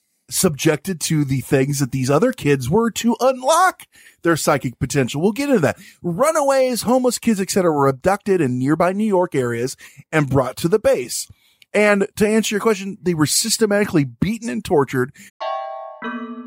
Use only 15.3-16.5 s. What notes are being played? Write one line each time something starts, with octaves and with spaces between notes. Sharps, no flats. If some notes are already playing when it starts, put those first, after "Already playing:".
D#5 E5 F#5 G5 A5 C#6
A#3 B3 A4 D6